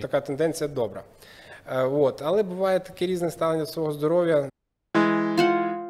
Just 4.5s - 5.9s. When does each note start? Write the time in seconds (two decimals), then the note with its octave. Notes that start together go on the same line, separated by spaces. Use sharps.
4.94 E3 G#3
5.37 F4 C5 F#5